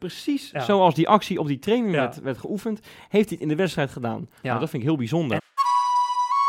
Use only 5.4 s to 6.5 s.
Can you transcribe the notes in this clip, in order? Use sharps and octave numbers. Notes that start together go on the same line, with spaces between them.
C#6
B5
C#6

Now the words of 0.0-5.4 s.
Precies Ja. zoals die actie op die training Ja. werd, werd geoefend, heeft hij het in de wedstrijd gedaan. Ja. Nou, dat vind ik heel bijzonder.